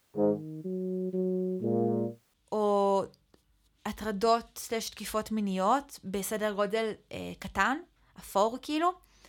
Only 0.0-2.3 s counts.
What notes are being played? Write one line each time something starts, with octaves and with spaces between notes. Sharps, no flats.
G#2 D#3
F#3
F#3
A#2 G#3